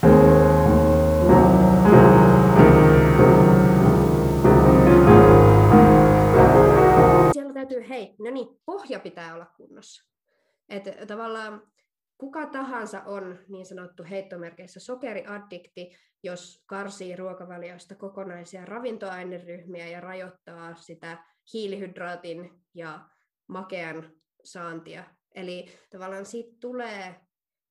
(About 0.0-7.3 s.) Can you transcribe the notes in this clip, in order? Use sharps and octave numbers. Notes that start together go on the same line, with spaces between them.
D#2 D#3 G#3 C4
D#2 D#3
F3
C2 C3 D#3 F#3
G#3
C2 C3 D#3 F#3
C#2 C3 D#3
C#2 C3 D#3 F#3
C#2 C3 D#3
C#2 C3 D#3 F#3
C4 D#4
C#4 F4
G#1 G#2 D#3 F4 G#4
G#1 G#2 D#3
C2 C3 D#3 F#4 A#4
G#4 C5
C5
F#4 A#4
C2 C3 D#3 D#4
F4